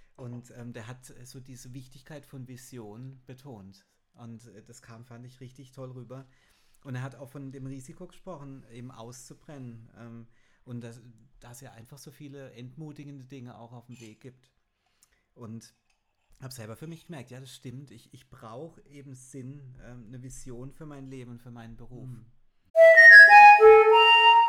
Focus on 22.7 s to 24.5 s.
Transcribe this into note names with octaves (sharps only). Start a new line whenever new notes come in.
E5
A#6
G#6
G#5
A4
A#5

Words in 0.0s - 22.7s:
Und ähm, der hat äh, so diese Wichtigkeit von Vision betont. Und äh, das kam, fand ich, richtig toll rüber. Und er hat auch von dem Risiko gesprochen, eben auszubrennen. Ähm, und dass, dass es ja einfach so viele entmutigende Dinge auch auf dem Weg gibt. Und habe selber für mich gemerkt, ja, das stimmt. Ich, ich brauche eben Sinn, ähm, eine Vision für mein Leben, für meinen Beruf.